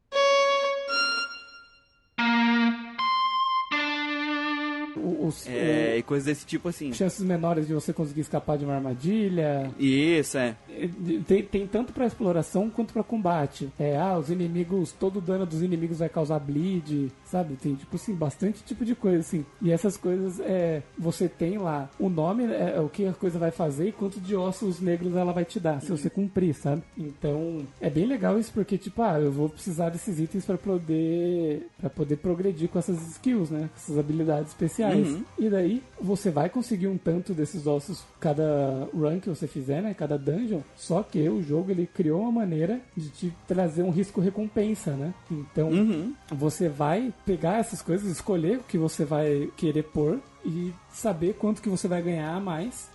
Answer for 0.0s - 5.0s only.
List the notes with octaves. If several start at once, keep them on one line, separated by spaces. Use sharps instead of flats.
C#5
F6
A#3
C6
D4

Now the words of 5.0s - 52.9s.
o- os, é, e coisas desse tipo assim. o- chances menores de você conseguir escapar de uma armadilha. Isso, é. É, Tem, tem tanto pra exploração quanto pra combate. É, ah, os inimigos, todo o dano dos inimigos vai causar bleed, sabe? Tem, tipo assim, bastante tipo de coisa, assim. E essas coisas, é, você tem lá o nome, é, é o que a coisa vai fazer e quanto de ossos negros ela vai te dar, se você cumprir, sabe? Então, é bem legal isso, porque, tipo, ah, eu vou precisar desses itens pra poder, para poder progredir com essas skills, né? Com essas habilidades especiais. Uhum. E daí, você vai conseguir um tanto desses ossos cada run que você fizer, né? Cada dungeon. Só que o jogo ele criou uma maneira de te trazer um risco recompensa, né? Então, Uhum. você vai pegar essas coisas, escolher o que você vai querer pôr e saber quanto que você vai ganhar mais